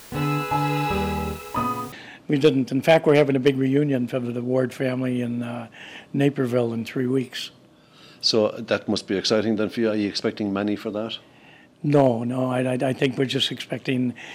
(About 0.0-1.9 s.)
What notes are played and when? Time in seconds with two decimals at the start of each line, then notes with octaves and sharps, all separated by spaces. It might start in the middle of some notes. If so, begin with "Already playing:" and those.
0.12 D3 B3 G#4 B4 E6
0.51 D3 G#5
0.90 D#2 G3 G4
1.54 A#2 C#3 B3 B5 D#6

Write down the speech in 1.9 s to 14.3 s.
we didn't. In fact, we're having a big reunion for the Ward family in uh, Naperville in three weeks. So that must be exciting then for you. Are you expecting many for that? No, no. I, I, I think we're just expecting,